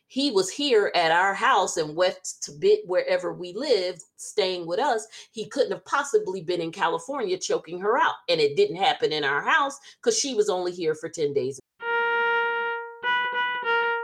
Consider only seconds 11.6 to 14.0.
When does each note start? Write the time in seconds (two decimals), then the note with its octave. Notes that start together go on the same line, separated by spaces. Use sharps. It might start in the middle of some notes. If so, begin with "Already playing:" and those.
11.83 A#4
13.04 B4
13.34 B4
13.65 A#4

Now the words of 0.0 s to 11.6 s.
he was here at our house and West to Bit wherever we lived, staying with us, he couldn't have possibly been in California choking her out. And it didn't happen in our house because she was only here for 10 days